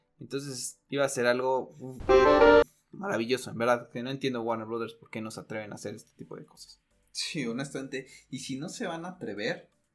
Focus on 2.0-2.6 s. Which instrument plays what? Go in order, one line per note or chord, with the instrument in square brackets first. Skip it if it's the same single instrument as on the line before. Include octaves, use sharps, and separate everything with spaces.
[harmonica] C4 [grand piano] G4
[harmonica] D4 [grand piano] A4
[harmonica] D4 [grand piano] A#4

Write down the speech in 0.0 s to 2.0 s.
entonces iba a ser algo